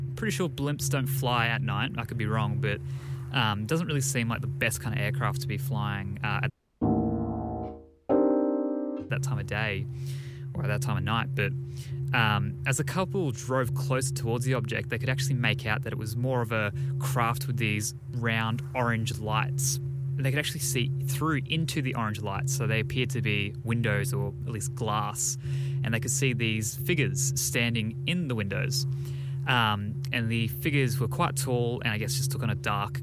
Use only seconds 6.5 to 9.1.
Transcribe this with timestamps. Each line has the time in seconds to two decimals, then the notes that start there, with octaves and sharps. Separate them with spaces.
6.81 A1 D#2
8.09 C4 D4 D#4 G4 A#4 C5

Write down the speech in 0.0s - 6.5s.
Pretty sure blimps don't fly at night. I could be wrong, but um, doesn't really seem like the best kind of aircraft to be flying uh, at